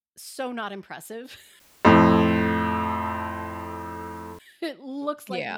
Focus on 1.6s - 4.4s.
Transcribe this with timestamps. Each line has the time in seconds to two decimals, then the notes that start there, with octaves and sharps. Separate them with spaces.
1.85 F2 A2